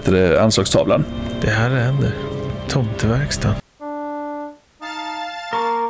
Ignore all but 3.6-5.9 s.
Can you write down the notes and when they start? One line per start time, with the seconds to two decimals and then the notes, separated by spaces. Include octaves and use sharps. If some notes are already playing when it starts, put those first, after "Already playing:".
3.81 D4
4.81 D#4 F5 A5 A6
5.53 A#3 A#4 C#6